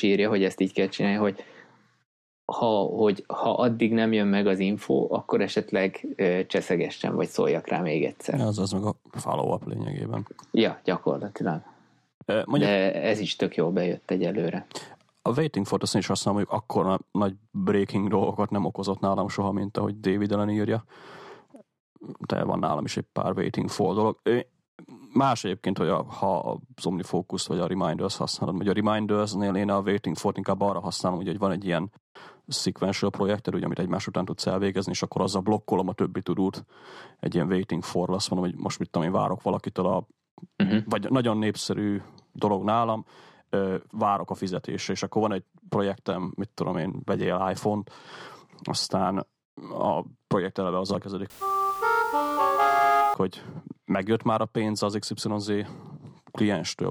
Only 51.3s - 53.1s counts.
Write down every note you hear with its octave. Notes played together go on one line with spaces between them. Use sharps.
G4
A4 A#4
D4
G4 C#5
G#4 F5 G#5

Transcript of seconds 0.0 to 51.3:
írja, hogy ezt így kell csinálni, hogy ha, hogy ha addig nem jön meg az info, akkor esetleg ö, cseszegessen, vagy szóljak rá még egyszer. Az az meg a follow-up lényegében. Ja, gyakorlatilag. Ö, Mondjuk De ez is tök jól bejött egyelőre. A waiting for azt én is használom, hogy akkor na- nagy breaking dolgokat nem okozott nálam soha, mint ahogy David Ellen írja. De van nálam is egy pár waiting for dolog. Más egyébként, hogy a, ha az OmniFocus vagy a Reminders használod, vagy a Reminders-nél én a waiting for inkább arra használom, hogy, hogy van egy ilyen sequential projekted, ugye, amit egymás után tudsz elvégezni, és akkor azzal blokkolom a többi tudót. Egy ilyen waiting for azt mondom, hogy most mit tudom én, várok valakitől a Uh-huh. vagy nagyon népszerű dolog nálam, ö, várok a fizetésre, és akkor van egy projektem, mit tudom én, vegyél iPhone-t, aztán a projekt eleve azzal kezdődik,